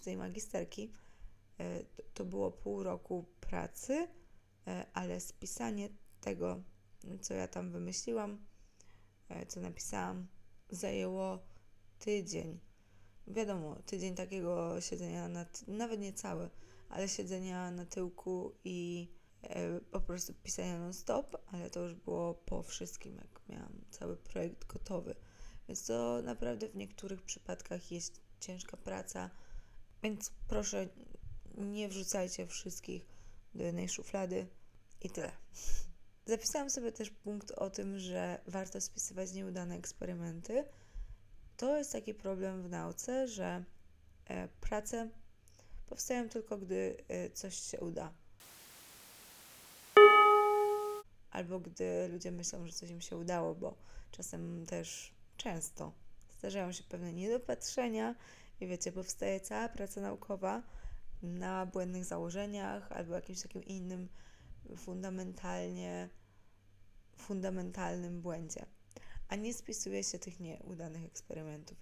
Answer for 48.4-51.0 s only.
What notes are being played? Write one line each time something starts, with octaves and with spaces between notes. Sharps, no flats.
G#4